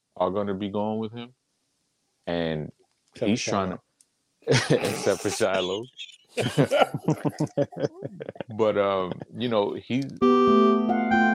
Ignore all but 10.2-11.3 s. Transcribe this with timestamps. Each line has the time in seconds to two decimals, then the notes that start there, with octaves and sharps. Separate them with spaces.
10.22 B3 G4
10.48 A3
10.89 F4 F5 F#5
11.11 A3 F4 G5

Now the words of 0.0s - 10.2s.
are going to be going with him, and except he's trying to, except for Shilo. but um, you know, he,